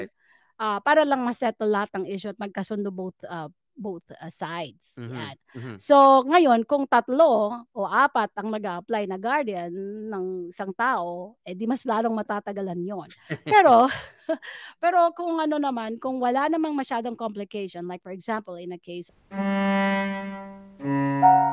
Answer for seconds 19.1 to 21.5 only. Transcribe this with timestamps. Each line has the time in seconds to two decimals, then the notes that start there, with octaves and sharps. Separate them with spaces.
19.35 G3
20.82 C#3
21.22 F5 F#5 A#5